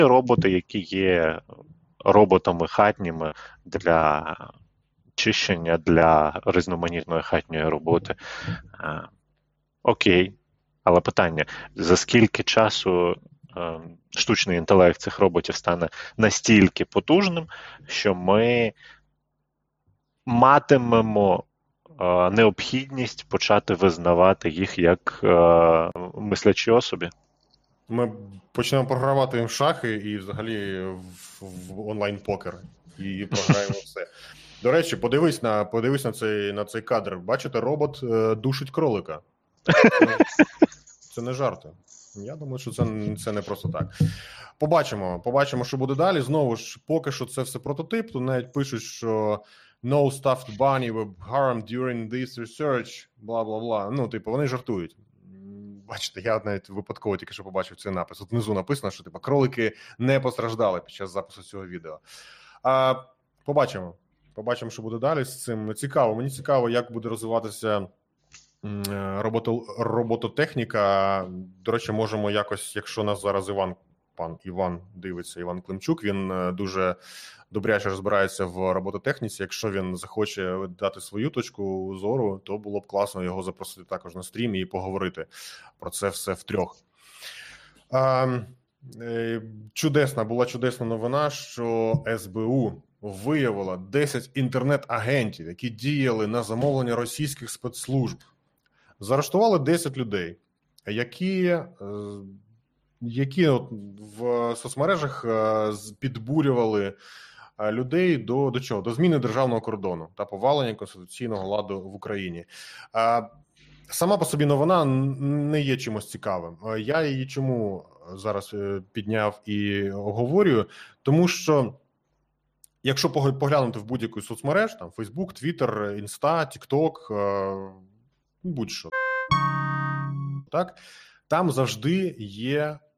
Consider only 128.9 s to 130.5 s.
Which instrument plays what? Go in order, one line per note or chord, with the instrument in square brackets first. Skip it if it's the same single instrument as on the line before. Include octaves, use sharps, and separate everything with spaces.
[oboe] C5
[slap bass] C#3 F3 F#3 [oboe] D#4 [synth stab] C#6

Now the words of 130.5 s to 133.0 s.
так там завжди є